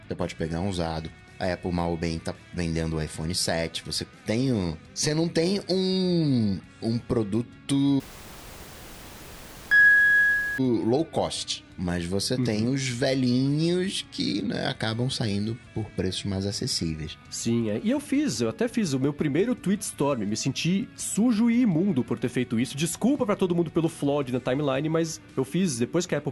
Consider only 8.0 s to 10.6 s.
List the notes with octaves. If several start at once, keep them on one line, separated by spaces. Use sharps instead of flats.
G#6